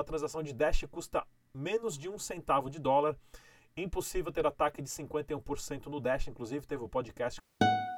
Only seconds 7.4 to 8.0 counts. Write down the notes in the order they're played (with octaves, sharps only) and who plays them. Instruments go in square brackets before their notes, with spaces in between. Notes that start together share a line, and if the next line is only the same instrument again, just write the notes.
[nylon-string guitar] F#5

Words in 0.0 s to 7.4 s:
transação de Dash custa menos de um centavo de dólar. Impossível ter ataque de 51% no Dash. Inclusive, teve o um podcast